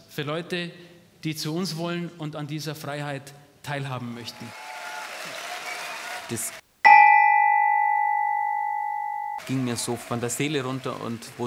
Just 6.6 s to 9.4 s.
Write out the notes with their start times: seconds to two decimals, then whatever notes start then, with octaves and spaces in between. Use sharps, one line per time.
6.85 G#5 A5 B6